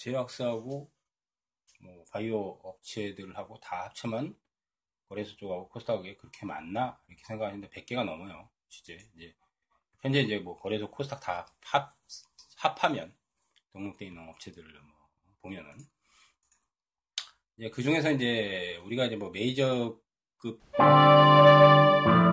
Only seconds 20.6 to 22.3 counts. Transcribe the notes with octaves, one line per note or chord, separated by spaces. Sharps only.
D3 G3 C4 F4 D5
A2 F3 A3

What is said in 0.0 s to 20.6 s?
제약사하고 뭐 바이오 업체들하고 다 합치면 거래소 쪽하고 코스닥에 그렇게 많나 이렇게 생각하는데 100개가 넘어요. 실제 이제 현재 이제 뭐 거래소 코스닥 다 합, 합하면 등록돼 있는 업체들을 뭐 보면은 이제 그 중에서 이제 우리가 이제 뭐 메이저급